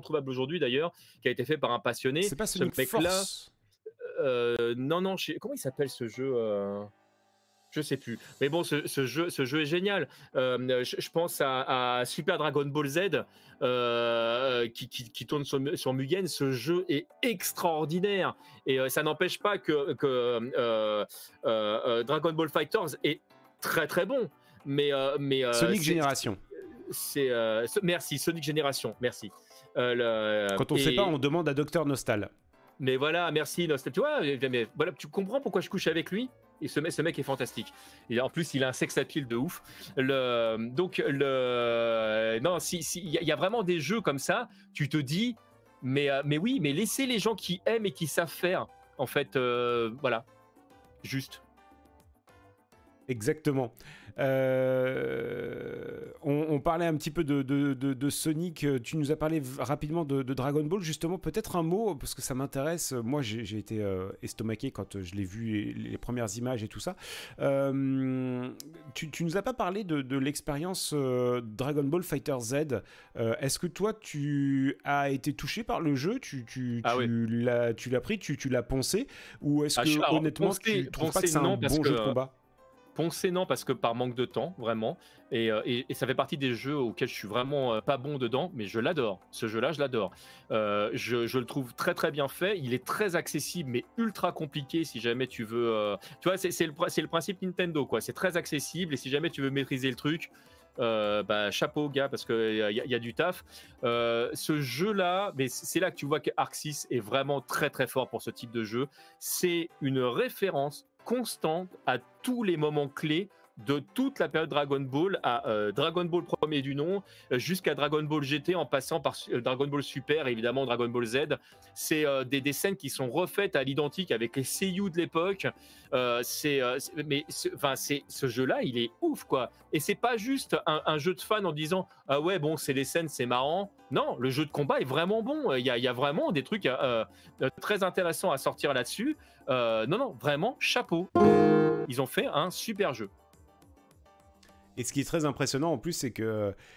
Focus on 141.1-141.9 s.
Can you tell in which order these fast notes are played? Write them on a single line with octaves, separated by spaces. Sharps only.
F4 G#3 D#3